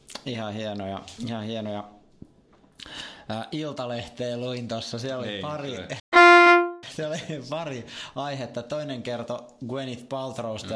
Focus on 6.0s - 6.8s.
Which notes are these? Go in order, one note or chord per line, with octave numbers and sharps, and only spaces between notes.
F4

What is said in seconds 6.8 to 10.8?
siellä oli pari aihetta. Toinen kertoi Gwyneth Paltrowsta mm.